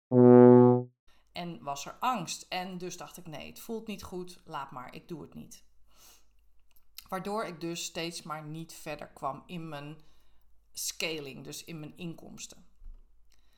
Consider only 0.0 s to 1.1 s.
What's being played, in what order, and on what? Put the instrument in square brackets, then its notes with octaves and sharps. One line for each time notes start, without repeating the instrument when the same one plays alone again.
[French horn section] B2